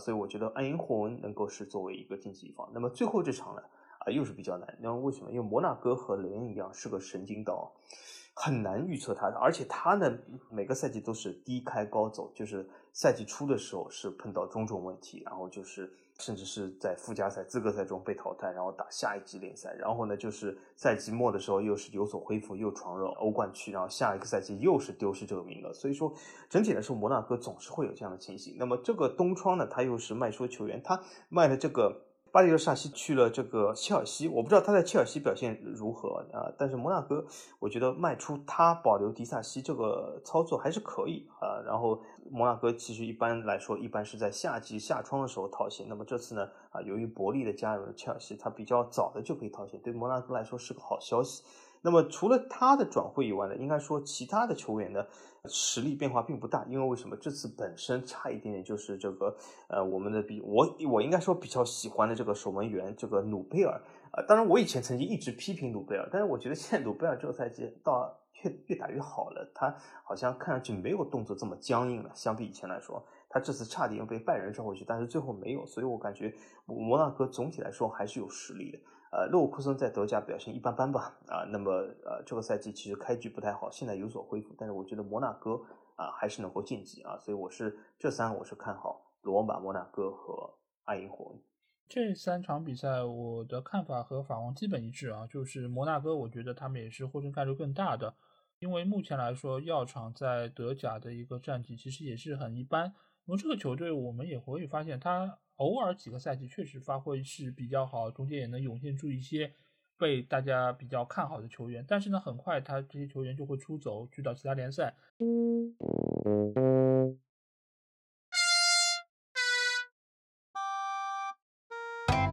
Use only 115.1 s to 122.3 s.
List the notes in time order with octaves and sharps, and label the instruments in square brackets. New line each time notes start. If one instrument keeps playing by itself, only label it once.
[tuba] A#3
D#1
G#2
C3
[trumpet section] F5
B4
[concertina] G5 D6
A#4
[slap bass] G1 F#2 [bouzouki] B3 C4 [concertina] E4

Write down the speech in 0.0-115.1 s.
所以我觉得安因霍温能够是作为一个晋级一方。那么最后这场呢啊又是比较难，那为什么？因为摩纳哥和雷恩一样是个神经刀。很难预测他，而且他呢每个赛季都是低开高走，就是赛季初的时候是碰到种种问题，然后就是甚至是在附加赛、资格赛中被淘汰，然后打下一季联赛，然后呢就是赛季末的时候又是有所恢复，又闯入欧冠区，然后下一个赛季又是丢失这个名额，所以说整体来说摩纳哥总是会有这样的情形。那么这个东窗呢，他又是卖出球员，他卖的这个。巴里尔萨西去了这个切尔西，我不知道他在切尔西表现如何啊。但是摩纳哥，我觉得卖出他保留迪萨西这个操作还是可以啊。然后摩纳哥其实一般来说，一般是在夏季下窗的时候套现。那么这次呢，啊，由于伯利的加入切尔西，他比较早的就可以套现，对摩纳哥来说是个好消息。那么除了他的转会以外呢，应该说其他的球员的实力变化并不大，因为为什么？这次本身差一点点就是这个呃我们的比我我应该说比较喜欢的这个守门员这个努贝尔。啊，当然我以前曾经一直批评努贝尔，但是我觉得现在努贝尔这个赛季到越越打越好了，他好像看上去没有动作这么僵硬了，相比以前来说，他这次差点被拜仁召回去，但是最后没有，所以我感觉摩纳哥总体来说还是有实力的。呃，勒沃库森在德甲表现一般般吧，啊，那么呃，这个赛季其实开局不太好，现在有所恢复，但是我觉得摩纳哥啊还是能够晋级啊，所以我是这三我是看好罗马、摩纳哥和爱因霍恩这三场比赛，我的看法和法王基本一致啊，就是摩纳哥，我觉得他们也是获胜概率更大的，因为目前来说，药厂在德甲的一个战绩其实也是很一般，因为这个球队我们也会发现他。偶尔几个赛季确实发挥是比较好，中间也能涌现出一些被大家比较看好的球员，但是呢，很快他这些球员就会出走去到其他联赛，